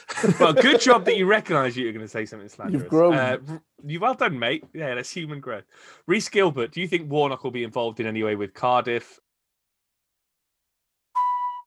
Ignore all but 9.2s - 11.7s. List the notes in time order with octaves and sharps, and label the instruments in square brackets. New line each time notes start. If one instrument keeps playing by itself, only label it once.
[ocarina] B5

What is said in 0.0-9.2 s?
well, good job that you recognise you were going to say something slanderous. grown. Uh, r- you well done, mate. Yeah, that's human growth. Reese Gilbert, do you think Warnock will be involved in any way with Cardiff?